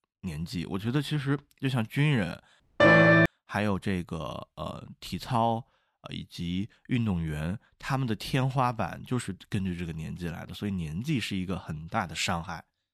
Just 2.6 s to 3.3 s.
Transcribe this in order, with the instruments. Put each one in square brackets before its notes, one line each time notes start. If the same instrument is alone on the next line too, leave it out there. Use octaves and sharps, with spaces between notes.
[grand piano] A2 E3 D5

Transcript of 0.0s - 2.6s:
年纪。我觉得其实就像军人，